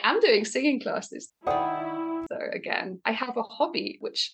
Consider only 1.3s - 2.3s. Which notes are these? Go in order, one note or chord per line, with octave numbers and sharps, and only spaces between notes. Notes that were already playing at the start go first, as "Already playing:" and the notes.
D#3 E4 D5 F#5 G5 D#6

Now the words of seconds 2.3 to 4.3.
though, again. I have a hobby, which